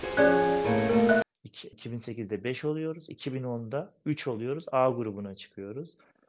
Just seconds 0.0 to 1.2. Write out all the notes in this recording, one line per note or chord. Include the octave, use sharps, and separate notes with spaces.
F#4 G#4 C5
F3 C#4 G#4 D5 G#5 F#6
A2 A3 A#3
B2 A3 A#3 A#4
D#5 E5 F#6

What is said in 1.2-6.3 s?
2008'de 5 oluyoruz. 2010'da 3 oluyoruz. A grubuna çıkıyoruz.